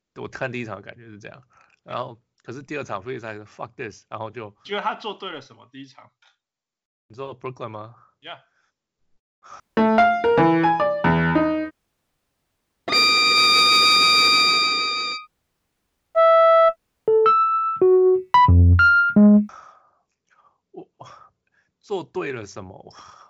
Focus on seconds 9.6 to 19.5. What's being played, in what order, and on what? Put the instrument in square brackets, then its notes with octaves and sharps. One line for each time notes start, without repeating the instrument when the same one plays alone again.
[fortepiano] A3
F5
A#4
E3
G#5
D5
E2
D#4
[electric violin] D#6 D7
[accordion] E5
[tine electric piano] A4
E6
F#4
B5
F2
F6
G#3